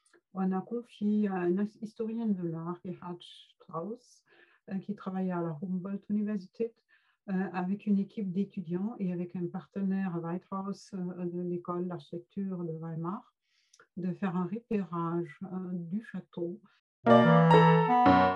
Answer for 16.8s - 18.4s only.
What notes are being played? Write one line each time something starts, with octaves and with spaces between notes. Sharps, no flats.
B2 A#3 D5
E3
A4 A#5
B3
F#2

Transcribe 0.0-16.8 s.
on a confié à un historien de l'art, Gerhard Strauss, qui travaillait à la Humboldt Universität, avec une équipe d'étudiants et avec un partenaire Whitehouse euh, de l'école d'architecture de Weimar, de faire un repérage euh, du château